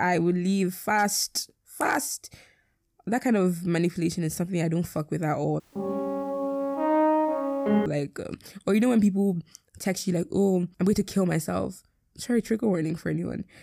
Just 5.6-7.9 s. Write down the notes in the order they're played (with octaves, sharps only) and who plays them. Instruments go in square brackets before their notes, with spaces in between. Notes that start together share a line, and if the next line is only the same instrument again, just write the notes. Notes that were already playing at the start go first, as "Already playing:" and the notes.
[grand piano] G3 [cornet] C#4
[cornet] C#4
D#4
C#4
[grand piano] G#3